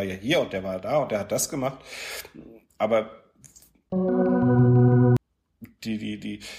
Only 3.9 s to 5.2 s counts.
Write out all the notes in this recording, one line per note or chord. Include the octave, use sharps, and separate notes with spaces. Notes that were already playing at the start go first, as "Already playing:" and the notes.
F#3
B3
B3
B2
B2
B3
B2